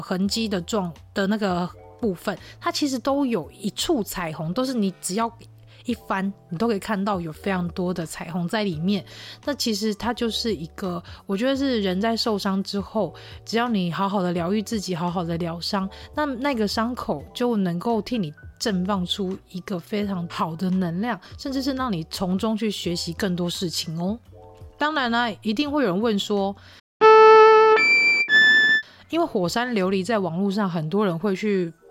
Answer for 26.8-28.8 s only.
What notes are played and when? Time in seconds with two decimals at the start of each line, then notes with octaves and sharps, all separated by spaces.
27.02 A4
27.79 D7
28.30 A6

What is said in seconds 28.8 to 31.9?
因为火山琉璃在网络上很多人会去。